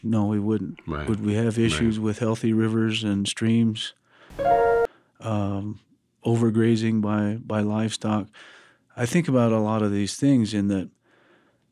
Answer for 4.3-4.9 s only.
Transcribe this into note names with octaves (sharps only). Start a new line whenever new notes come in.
C#5
F5
A#4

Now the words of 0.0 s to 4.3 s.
No, we wouldn't. Right. Would we have issues right. with healthy rivers and streams,